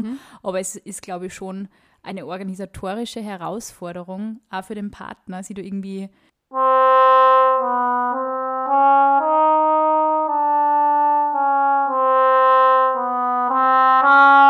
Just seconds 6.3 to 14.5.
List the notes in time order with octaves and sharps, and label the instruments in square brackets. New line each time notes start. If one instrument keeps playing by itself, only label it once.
[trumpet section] C4
B3
C4
C#4
D#4
D4
C#4
C4
B3
C4
C#4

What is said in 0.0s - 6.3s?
Mhm. Aber es ist, glaube ich, schon eine organisatorische Herausforderung, auch für den Partner, sie da irgendwie